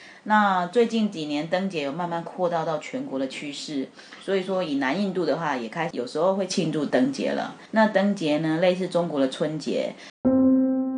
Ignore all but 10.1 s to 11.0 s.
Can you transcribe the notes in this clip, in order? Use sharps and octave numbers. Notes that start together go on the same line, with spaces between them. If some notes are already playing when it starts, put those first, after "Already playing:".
C4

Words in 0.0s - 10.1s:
那最近几年灯节有慢慢扩大到全国的趋势，所以说以南印度的话，也开始有时候会庆祝灯节了。那灯节呢，类似中国的春节，